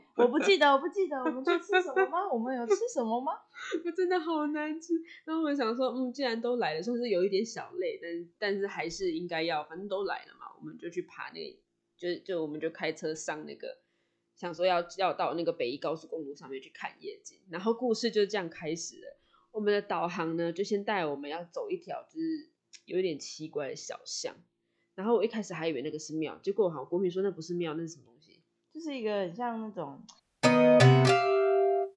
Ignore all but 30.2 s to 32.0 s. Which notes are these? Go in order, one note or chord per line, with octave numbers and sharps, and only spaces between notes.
D#3 B3 D#5
C3 B3 E5 F#5
G4 E5 F5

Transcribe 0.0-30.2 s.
我不记得，我不记得，我们去吃什么吗？我们有吃什么吗？我真的好难吃。然后我想说，嗯，既然都来了，算是有一点小累，但但是还是应该要，反正都来了嘛，我们就去爬那，就就我们就开车上那个，想说要要到那个北一高速公路上面去看夜景。然后故事就这样开始了。我们的导航呢，就先带我们要走一条就是有一点奇怪的小巷。然后我一开始还以为那个是庙，结果好像国民说那不是庙，那是什么东西？就是一个很像那种